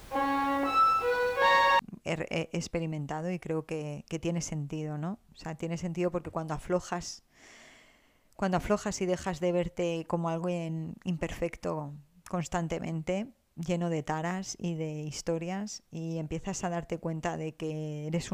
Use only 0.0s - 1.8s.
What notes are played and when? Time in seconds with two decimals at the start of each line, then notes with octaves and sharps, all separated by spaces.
0.13 C#4
0.66 E6
1.02 B4
1.39 C#5 A#5